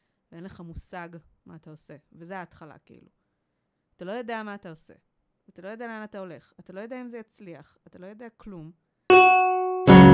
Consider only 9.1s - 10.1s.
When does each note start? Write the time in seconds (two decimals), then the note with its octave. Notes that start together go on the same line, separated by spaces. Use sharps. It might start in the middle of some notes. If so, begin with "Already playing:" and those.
Already playing: F#4
9.87 C#2 C#3 F#3